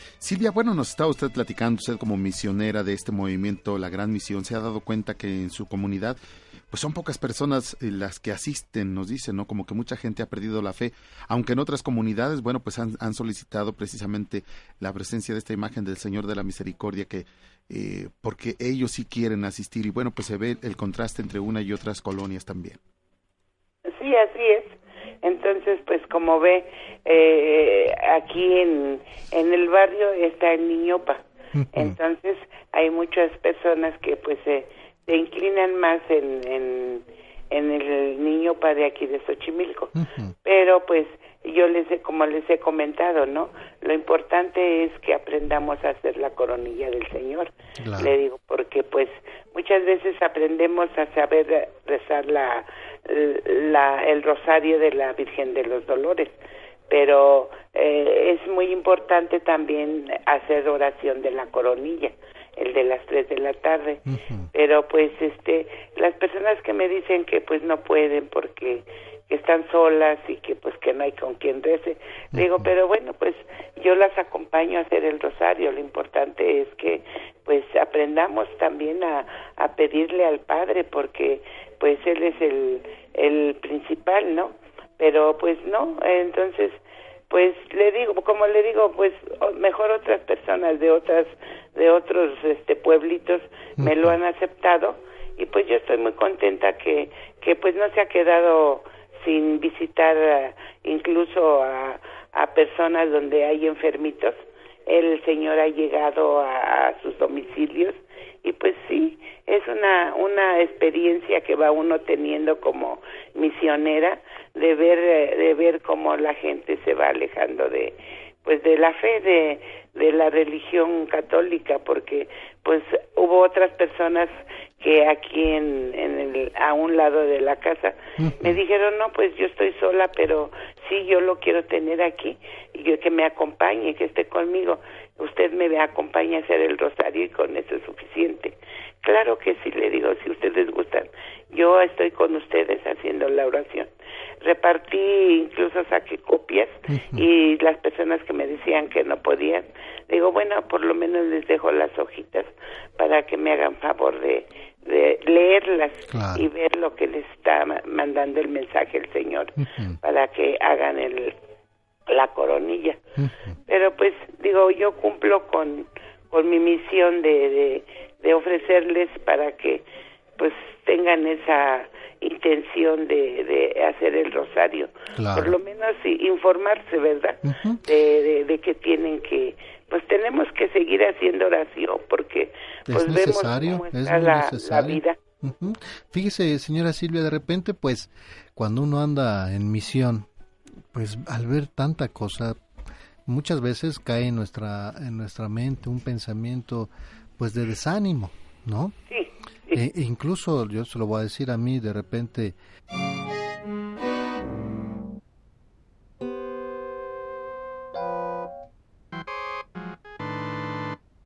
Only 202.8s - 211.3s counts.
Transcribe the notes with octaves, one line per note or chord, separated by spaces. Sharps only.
A2 C#3 F#3 F5 D6
G#4 D#5
G#3
B3 D4 D#4 F#4 B4
C2 A2
B3 G4 C5
F3 B4 C#5 F5 G5
E3 F#3 G5 C6
G#4 C5 C#5 C6 D6 D#6
F3 F#3 G#3
G#4
A2 D#3 D4 B4 A5 C6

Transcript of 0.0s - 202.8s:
Silvia, bueno, nos está usted platicando, usted como misionera de este movimiento, la Gran Misión, se ha dado cuenta que en su comunidad pues son pocas personas eh, las que asisten, nos dicen, ¿no? Como que mucha gente ha perdido la fe, aunque en otras comunidades, bueno, pues han, han solicitado precisamente la presencia de esta imagen del Señor de la Misericordia que eh, porque ellos sí quieren asistir y bueno, pues se ve el contraste entre una y otras colonias también. Sí, así es. Entonces, pues como ve, eh, aquí en, en el barrio está el Niñopa. Entonces, hay muchas personas que pues se, se inclinan más en, en, en el Niñopa de aquí de Xochimilco. Pero pues yo les he, como les he comentado, ¿no? Lo importante es que aprendamos a hacer la coronilla del Señor. Le digo, porque pues muchas veces aprendemos a saber rezar la, la, el rosario de la Virgen de los Dolores, pero eh, es muy importante también hacer oración de la coronilla el de las tres de la tarde pero pues este las personas que me dicen que pues no pueden porque que están solas y que pues que no hay con quien rece. Digo, pero bueno, pues yo las acompaño a hacer el rosario. Lo importante es que pues aprendamos también a, a pedirle al Padre porque pues Él es el, el principal, ¿no? Pero pues no, entonces pues le digo, como le digo, pues mejor otras personas de otras de otros este pueblitos me lo han aceptado y pues yo estoy muy contenta que que pues no se ha quedado sin visitar eh, incluso a, a, personas donde hay enfermitos. El Señor ha llegado a, sus domicilios y pues sí, es una, una experiencia que va uno teniendo como misionera de ver, eh, de ver cómo la gente se va alejando de, pues de la fe de, de la religión católica porque pues hubo otras personas que aquí en, en el, a un lado de la casa me dijeron no pues yo estoy sola pero sí yo lo quiero tener aquí y yo que me acompañe que esté conmigo. Usted me acompaña a hacer el rosario y con eso es suficiente claro que sí le digo si ustedes gustan yo estoy con ustedes haciendo la oración repartí incluso saqué copias y las personas que me decían que no podían digo bueno por lo menos les dejo las hojitas para que me hagan favor de de leerlas y ver lo que les está mandando el mensaje el Señor para que hagan el la coronilla. Pero pues digo, yo cumplo con con mi misión de, de, de ofrecerles para que pues tengan esa intención de, de hacer el rosario, por lo menos informarse, ¿verdad? de, de, que tienen que, pues tenemos que seguir haciendo oración porque pues vemos cómo está la, la, vida. Fíjese, señora Silvia, de repente, pues, cuando uno anda en misión, pues al ver tanta cosa, muchas veces cae en nuestra, en nuestra mente un pensamiento, pues, de desánimo, ¿no? Sí. E, e incluso, yo se lo voy a decir a mí, de repente,